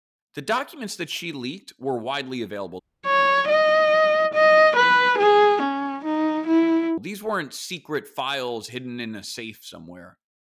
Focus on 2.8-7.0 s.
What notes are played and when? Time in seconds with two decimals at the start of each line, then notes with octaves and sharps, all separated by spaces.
3.06 C#5
3.49 D#5
4.34 D#5
4.77 B4
5.19 G#4
5.62 C#4
6.05 D#4
6.47 E4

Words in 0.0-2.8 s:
the documents that she leaked were widely available.